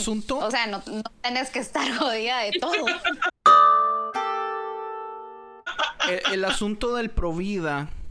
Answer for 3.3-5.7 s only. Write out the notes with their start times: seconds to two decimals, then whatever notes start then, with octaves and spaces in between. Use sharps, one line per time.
3.46 A3 D5 D#6 F#6
4.14 A#3 G4 A4